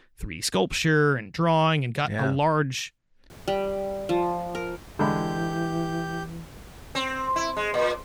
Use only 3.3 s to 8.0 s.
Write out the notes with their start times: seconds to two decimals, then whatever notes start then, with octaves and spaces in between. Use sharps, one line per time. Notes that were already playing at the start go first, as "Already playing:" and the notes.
3.48 G3
4.09 F3
4.55 A#4
4.99 D3 E3 G#3 G4 B5 G6
6.95 C4
7.36 E4
7.57 G#3
7.74 A#2